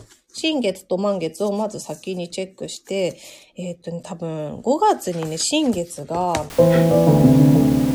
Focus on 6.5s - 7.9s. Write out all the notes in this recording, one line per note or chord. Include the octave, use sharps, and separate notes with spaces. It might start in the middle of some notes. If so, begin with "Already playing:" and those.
E3 C5
E3
E3 D5
D2
C3
D2
D2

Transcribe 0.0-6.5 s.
新月と満月をまず先にチェックして、えっとね、多分5月にね、新月が